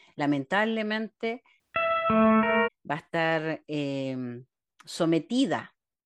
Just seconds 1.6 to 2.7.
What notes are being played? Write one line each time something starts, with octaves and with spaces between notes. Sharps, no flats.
E5
A3
A#4